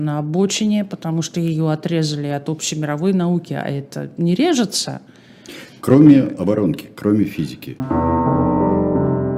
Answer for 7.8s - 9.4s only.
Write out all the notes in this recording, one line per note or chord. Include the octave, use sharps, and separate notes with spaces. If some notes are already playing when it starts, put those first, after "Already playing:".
Already playing: C3
E2
F1
G3
C3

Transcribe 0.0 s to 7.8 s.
на обочине, потому что ее отрезали от общемировой науки, а это не режется. Кроме оборонки, кроме физики.